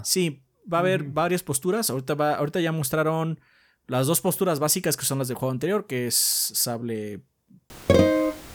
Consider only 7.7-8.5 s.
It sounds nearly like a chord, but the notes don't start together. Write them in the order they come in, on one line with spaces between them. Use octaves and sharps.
C#5 C5 D#4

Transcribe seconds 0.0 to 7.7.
Sí, va a haber varias posturas. Ahorita, va, ahorita ya mostraron las dos posturas básicas que son las del juego anterior, que es sable